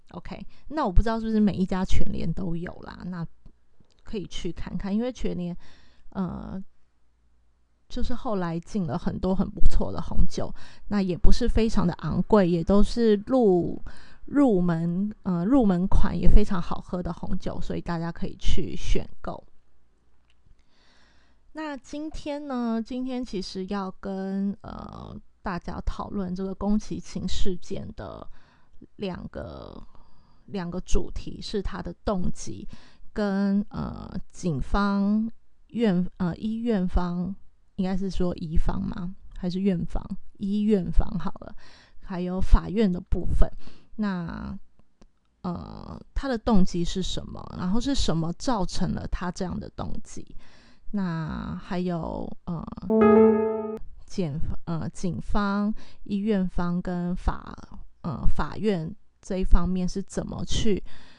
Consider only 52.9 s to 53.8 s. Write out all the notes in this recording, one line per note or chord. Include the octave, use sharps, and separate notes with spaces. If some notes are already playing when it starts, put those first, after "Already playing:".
Already playing: A3
G#4
A4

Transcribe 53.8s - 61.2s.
检呃，警方、医院方跟法呃法院这一方面是怎么去